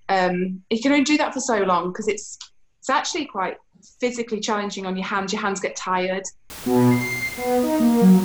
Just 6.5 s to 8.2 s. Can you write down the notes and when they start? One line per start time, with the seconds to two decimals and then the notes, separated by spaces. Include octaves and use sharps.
6.66 B2
6.91 C7
7.37 B3
7.63 D#4
7.80 A#3
8.01 F#3